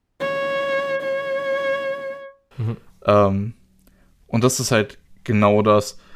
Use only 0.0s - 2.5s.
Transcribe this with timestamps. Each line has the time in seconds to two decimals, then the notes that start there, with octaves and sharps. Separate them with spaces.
0.21 C#5
1.03 C#5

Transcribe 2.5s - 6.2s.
Mhm. Ähm, und das ist halt genau das.